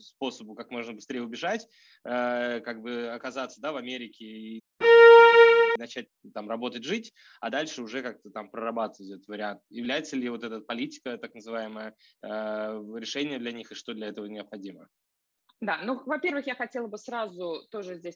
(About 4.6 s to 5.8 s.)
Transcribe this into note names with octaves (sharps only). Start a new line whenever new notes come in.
A#4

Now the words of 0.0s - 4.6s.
способу, как можно быстрее убежать, э, как бы оказаться да, в Америке и